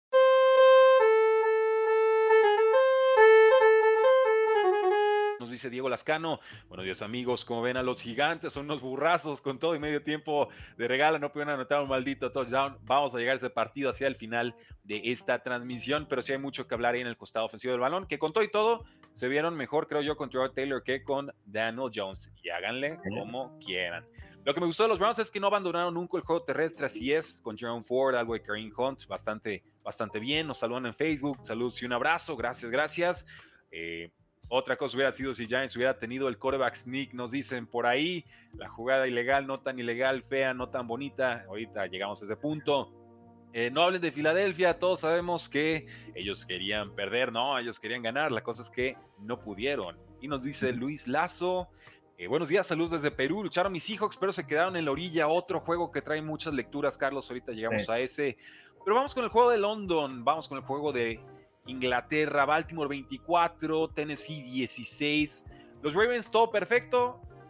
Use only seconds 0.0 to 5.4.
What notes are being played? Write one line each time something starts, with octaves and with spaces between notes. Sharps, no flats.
C5
C5
A4
A4
A4
A4
G#4
A4
C5
A4
C5
A4
A4
A4
C5
A4
A4
G#4
F#4
G#4
F#4
G#4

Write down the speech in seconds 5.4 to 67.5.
Nos dice Diego Lascano. Buenos días, amigos. Como ven a los gigantes, son unos burrazos con todo y medio tiempo de regalo. No pueden anotar un maldito touchdown. Vamos a llegar a ese partido hacia el final de esta transmisión, pero sí hay mucho que hablar ahí en el costado ofensivo del balón, que con todo y todo se vieron mejor, creo yo, con Trevor Taylor que con Daniel Jones. Y háganle como quieran. Lo que me gustó de los Browns es que no abandonaron nunca el juego terrestre, así es, con Jerome Ford, algo de Kareem Hunt, bastante, bastante bien. Nos saludan en Facebook, saludos y un abrazo, gracias, gracias. Eh, otra cosa hubiera sido si Giants hubiera tenido el coreback sneak, nos dicen por ahí, la jugada ilegal, no tan ilegal, fea, no tan bonita. Ahorita llegamos a ese punto. Eh, no hablen de Filadelfia, todos sabemos que ellos querían perder, no, ellos querían ganar, la cosa es que no pudieron. Y nos dice Luis Lazo, eh, buenos días, saludos desde Perú. Lucharon mis Seahawks, pero se quedaron en la orilla. Otro juego que trae muchas lecturas, Carlos. Ahorita llegamos a ese. Pero vamos con el juego de London. Vamos con el juego de Inglaterra. Baltimore 24, Tennessee 16. Los Ravens todo perfecto,